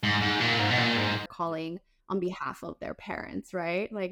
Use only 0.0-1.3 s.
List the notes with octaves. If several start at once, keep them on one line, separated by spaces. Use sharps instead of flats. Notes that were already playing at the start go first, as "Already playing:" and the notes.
G#2
G#2
A#2
G#2
B2
A#2
G#2